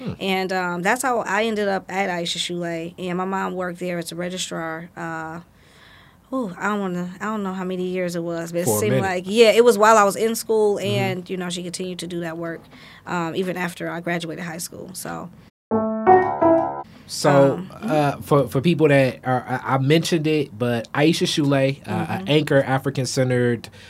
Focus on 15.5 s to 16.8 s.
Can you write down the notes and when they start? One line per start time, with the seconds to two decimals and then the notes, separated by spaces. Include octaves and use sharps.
15.71 A3
16.07 C#2 F#4
16.42 C#2 E4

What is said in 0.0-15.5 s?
And um, that's how I ended up at Aisha Shule. And my mom worked there as a registrar. Uh, Ooh, I don't want to. I don't know how many years it was, but it For seemed like yeah, it was while I was in school, and you know she continued to do that work um, even after I graduated high school. So